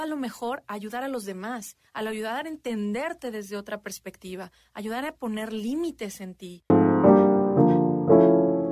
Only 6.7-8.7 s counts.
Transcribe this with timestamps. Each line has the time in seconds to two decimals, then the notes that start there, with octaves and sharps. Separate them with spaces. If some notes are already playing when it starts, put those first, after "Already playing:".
Already playing: G#2 F3 A3 C4
7.04 G3 A#3 D4 G4
7.56 D3 F3 A#3
8.08 F3 A3 C#4 E4 A4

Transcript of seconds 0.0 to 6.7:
lo mejor a ayudar a los demás, a ayudar a entenderte desde otra perspectiva, ayudar a poner límites en ti.